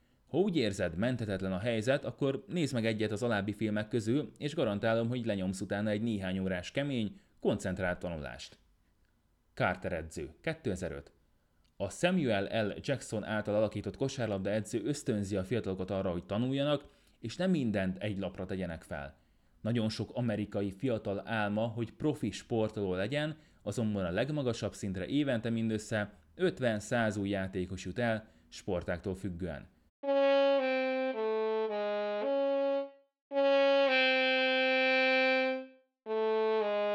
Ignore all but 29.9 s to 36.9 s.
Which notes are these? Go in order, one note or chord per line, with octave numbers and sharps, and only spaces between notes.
C#4
C4
A3
G#3
C#4
C#4
C4
A3
G#3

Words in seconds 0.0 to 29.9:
Ha úgy érzed, mentetetlen a helyzet, akkor nézd meg egyet az alábbi filmek közül, és garantálom, hogy lenyomsz utána egy néhány órás kemény, koncentrált tanulást. Carter edző, 2005. A Samuel L. Jackson által alakított kosárlabda edző ösztönzi a fiatalokat arra, hogy tanuljanak, és nem mindent egy lapra tegyenek fel. Nagyon sok amerikai fiatal álma, hogy profi sportoló legyen, azonban a legmagasabb szintre évente mindössze 50-100 új játékos jut el, sportáktól függően.